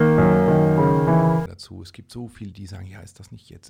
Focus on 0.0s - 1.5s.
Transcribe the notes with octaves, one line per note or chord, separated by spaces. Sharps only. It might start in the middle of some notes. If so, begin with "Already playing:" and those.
Already playing: D#3 A#3
F#2
D#3
C#3
E3